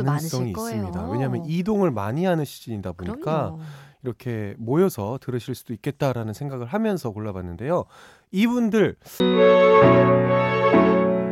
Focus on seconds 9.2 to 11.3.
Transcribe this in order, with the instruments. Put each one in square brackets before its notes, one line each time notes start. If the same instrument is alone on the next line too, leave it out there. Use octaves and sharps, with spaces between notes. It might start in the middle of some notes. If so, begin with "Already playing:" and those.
Already playing: [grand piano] F#3 B3
[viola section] A4 C#5
[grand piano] B2 F#3 C#4 E4
[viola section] A4 C#5
[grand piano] F#3 A3 C#4 E4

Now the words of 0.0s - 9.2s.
많으실 거예요. 있습니다. 왜냐하면 이동을 많이 하는 시즌이다 보니까 그럼요. 이렇게 모여서 들으실 수도 있겠다라는 생각을 하면서 골라봤는데요. 이분들